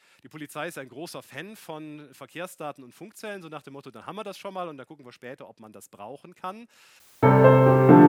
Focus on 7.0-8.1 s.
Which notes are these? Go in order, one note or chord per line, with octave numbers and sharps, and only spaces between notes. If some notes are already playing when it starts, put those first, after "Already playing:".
C3 G3 A4
C5
G4
D3 F3 A3